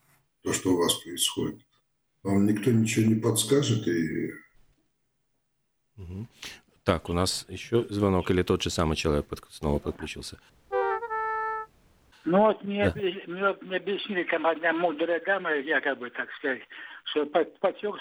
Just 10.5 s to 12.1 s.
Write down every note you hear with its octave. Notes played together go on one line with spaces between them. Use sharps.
G4 B4
A#4
A4
A#4
A4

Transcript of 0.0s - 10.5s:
то, что у вас происходит. Вам никто ничего не подскажет. И... Так, у нас еще звонок или тот же самый человек снова подключился?